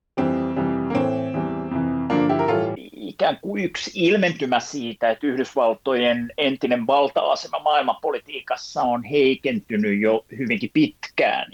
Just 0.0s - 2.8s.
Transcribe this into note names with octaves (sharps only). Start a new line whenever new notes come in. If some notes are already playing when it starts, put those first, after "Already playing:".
F2 E3 G3 C4
F2 C3 E3 G3
A#3
A2 E3 A3 C4
E2 E3 G3
F2 C3 E3
G2 D3 F3 A#3 D4
E4 G4
A#4
A2 E3 G3 F4 A4